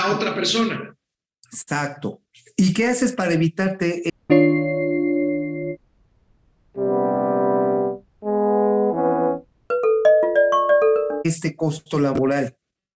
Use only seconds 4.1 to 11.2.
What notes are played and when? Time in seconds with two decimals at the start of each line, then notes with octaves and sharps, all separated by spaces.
4.30 D#3 D4 F4 C#5 C7
6.77 A#1 C3 G3 B3
8.24 G#3 B3
8.92 F2 E3 B3 C#4
9.70 B4
9.83 A4
10.05 D#5
10.23 F4
10.36 D5
10.52 C#6
10.69 D5
10.82 A4
10.96 A#4
11.10 D4